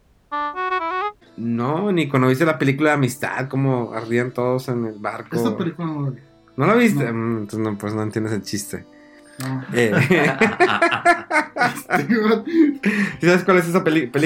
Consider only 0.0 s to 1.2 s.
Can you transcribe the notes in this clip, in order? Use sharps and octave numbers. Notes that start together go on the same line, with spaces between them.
D4
F#4
F#4
E4
F#4
G#4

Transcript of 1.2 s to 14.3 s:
No, ni cuando viste la película de amistad, como ardían todos en el barco. Esta película no la vi. ¿No la viste? No. Mm, entonces no, pues no entiendes el chiste. No. Eh, ¿Sabes cuál es esa película?